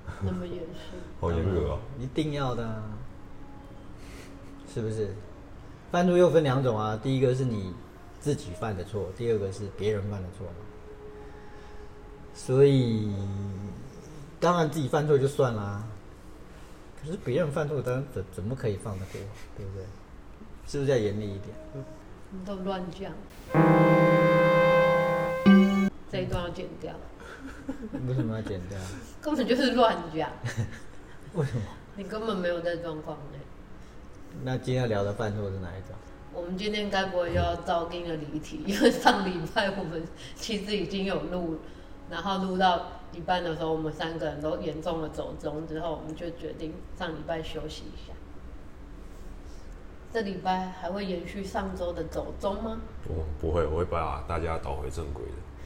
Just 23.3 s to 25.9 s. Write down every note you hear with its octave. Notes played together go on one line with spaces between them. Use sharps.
D#3 E3 G3 C5
G3 F#4 C#7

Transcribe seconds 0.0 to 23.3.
那么严肃。好严格啊。一定要的、啊，是不是？犯错又分两种啊，第一个是你自己犯的错，第二个是别人犯的错嘛。所以，当然自己犯错就算啦，可是别人犯错，当然怎怎么可以放得过，对不对？是不是要严厉一点？你都乱讲，